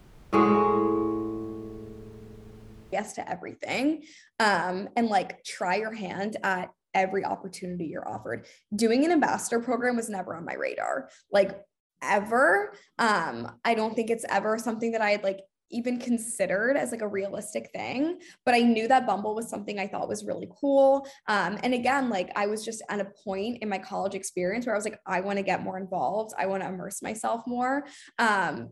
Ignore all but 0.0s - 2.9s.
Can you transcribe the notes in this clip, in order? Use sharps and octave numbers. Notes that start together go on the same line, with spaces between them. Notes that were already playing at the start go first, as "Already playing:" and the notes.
A2 G#3 F#4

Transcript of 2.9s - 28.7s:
yes to everything um, and like try your hand at every opportunity you're offered. Doing an ambassador program was never on my radar. Like ever um i don't think it's ever something that i had like even considered as like a realistic thing but i knew that bumble was something i thought was really cool. Um, and again like i was just at a point in my college experience where i was like i want to get more involved. I want to immerse myself more. Um,